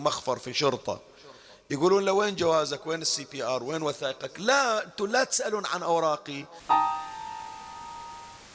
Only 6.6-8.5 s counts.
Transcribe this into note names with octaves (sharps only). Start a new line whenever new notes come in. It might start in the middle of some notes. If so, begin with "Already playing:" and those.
G5 A5 A#5 D#6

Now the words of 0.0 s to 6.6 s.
مخفر في شرطة. يقولون له وين جوازك؟ وين ال CPR وين وثائقك؟ لا أنتم لا تسألون عن أوراقي